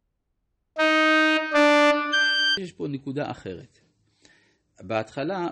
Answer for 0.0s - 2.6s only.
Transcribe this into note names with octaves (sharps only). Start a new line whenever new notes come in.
D#4
D4
G6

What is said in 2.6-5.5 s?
שיש פה נקודה אחרת. בהתחלה